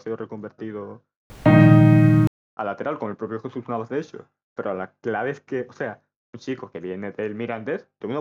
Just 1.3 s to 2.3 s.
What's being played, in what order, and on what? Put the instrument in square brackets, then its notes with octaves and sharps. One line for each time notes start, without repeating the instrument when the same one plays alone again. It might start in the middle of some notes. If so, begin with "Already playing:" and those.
[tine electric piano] A#2 F3 G#3 [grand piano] D#3 D#4